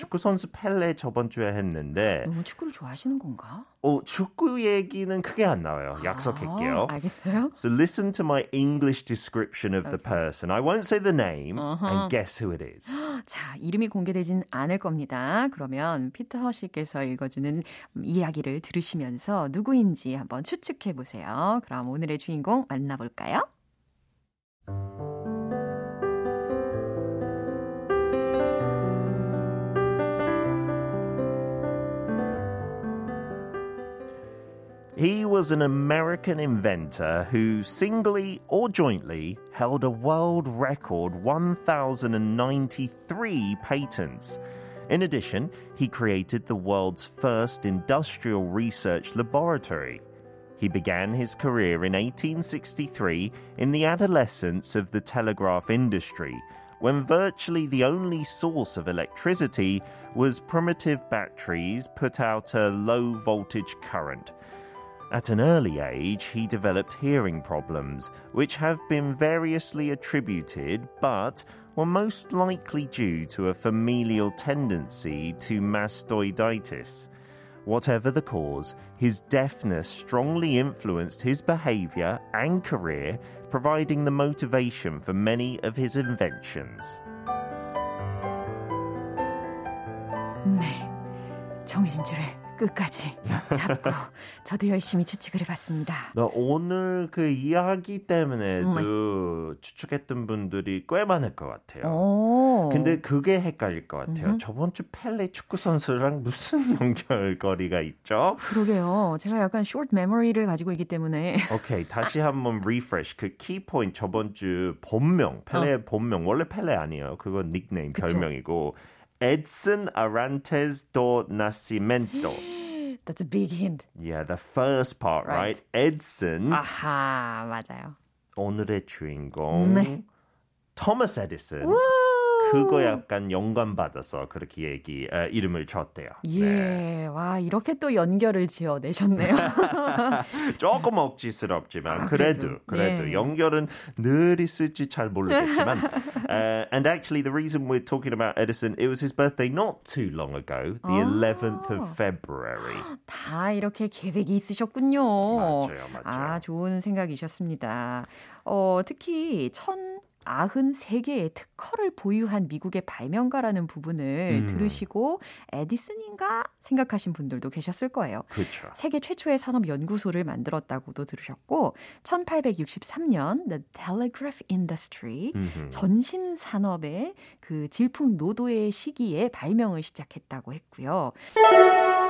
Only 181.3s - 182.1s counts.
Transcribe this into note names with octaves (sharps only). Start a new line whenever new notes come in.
A4
E5
F#4